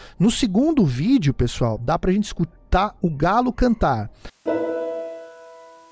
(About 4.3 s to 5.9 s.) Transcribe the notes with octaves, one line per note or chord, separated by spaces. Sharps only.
E4 B4 E5